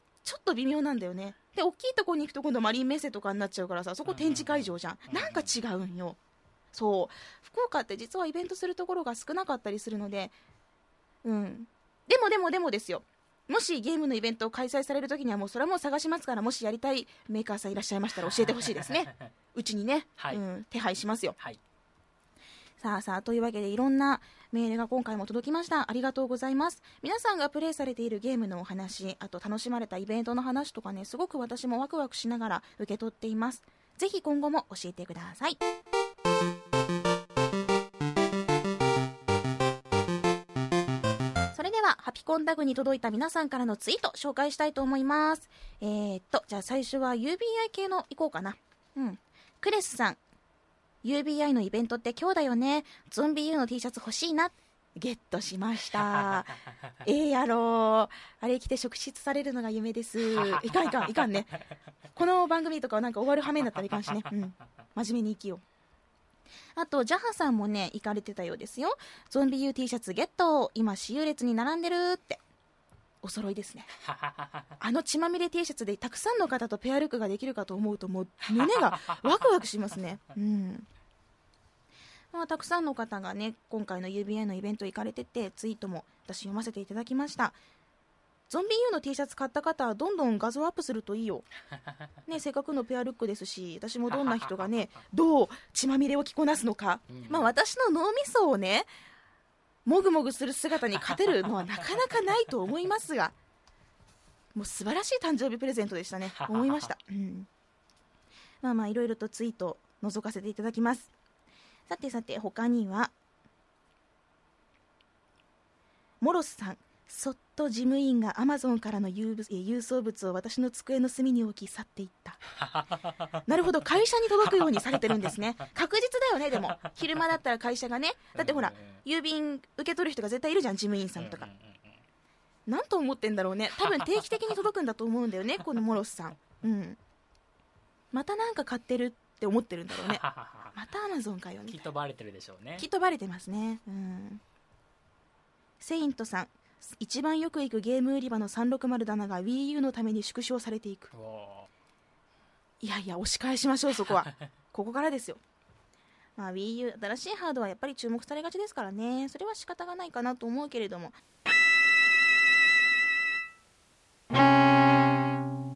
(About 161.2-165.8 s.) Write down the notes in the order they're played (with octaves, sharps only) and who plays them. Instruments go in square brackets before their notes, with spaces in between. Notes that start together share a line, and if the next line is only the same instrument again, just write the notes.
[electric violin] E6 B6
[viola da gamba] C3 C#4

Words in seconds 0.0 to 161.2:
ちょっと微妙なんだよね。で、大きいとこに行くと今度マリンメッセとかになっちゃうからさ、そこ展示会場じゃん。うんなんか違うんよ。そう。福岡って実はイベントするところが少なかったりするので、うん。でもでもでもですよ。もしゲームのイベントを開催されるときにはもうそれはもう探しますから、もしやりたいメーカーさんいらっしゃいましたら教えてほしいですね。うちにね、はいうん、手配しますよ。はいさあさあ、というわけでいろんなメールが今回も届きました。ありがとうございます。皆さんがプレイされているゲームのお話、あと楽しまれたイベントの話とかね、すごく私もワクワクしながら受け取っています。ぜひ今後も教えてください。それでは、ハピコンタグに届いた皆さんからのツイート紹介したいと思います。えー、っと、じゃあ最初は UBI 系の行こうかな。うん。クレスさん、UBI のイベントって今日だよね。ゾンビ U の T シャツ欲しいな。ゲットしました。ええやろあれ着て職質されるのが夢です。いかんいかん、いかんね。この番組とかはなんか終わる羽目になったらいかんしね。うん。真面目に生きよう。あと、ジャハさんもね、行かれてたようですよ。ゾンビ U T シャツゲット今、私有列に並んでるって。お揃いですね。あの血まみれ T シャツでたくさんの方とペアルックができるかと思うともう 胸がワクワクしますね。うん。まあ、たくさんの方がね、今回の UBI のイベント行かれてて、ツイートも私読ませていただきました。ゾンビ U の T シャツ買った方はどんどん画像アップするといいよ。ね、せっかくのペアルックですし、私もどんな人がね、どう血まみれを着こなすのか。うんまあ私の脳みそをね、もぐもぐする姿に勝てるのはなかなかないと思いますが、もう素晴らしい誕生日プレゼントでしたね。思いました。うん。まあまあいろいろとツイート覗かせていただきます。さてさて他には、モロスさん。そっと事務員がアマゾンからの郵物え郵送物を私の机の隅に置き去っていった。なるほど、会社に届くようにされてるんですね。確実だよね、でも。昼間だったら会社がね。だってほら郵便受け取る人が絶対いるじゃん、事務員さんとかなんと思ってんだろうね。多分定期的に届くんだと思うんだよね、 このモロスさん。うん。またなんか買ってるって思ってるんだろうね。またアマゾンかよ、みたいなきっとバレてるでしょうねきっとバレてますね。うん。セイントさん。一番よく行くゲーム売り場の360棚が Wii U のために縮小されていく。おいやいや、押し返しましょう、そこは。ここからですよ。まあ、Wii U、新しいハードはやっぱり注目されがちですからね。それは仕方がないかなと思うけれども。